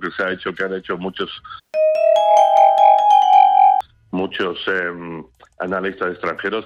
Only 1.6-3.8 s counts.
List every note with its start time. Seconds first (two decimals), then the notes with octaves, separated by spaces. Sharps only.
1.74 D#5
1.95 E5
2.16 G#5
2.37 G5
2.57 G5
2.78 G#5
2.99 G#5
3.11 G5
3.22 F#5
3.33 G5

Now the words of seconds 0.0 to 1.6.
que se ha hecho, que han hecho muchos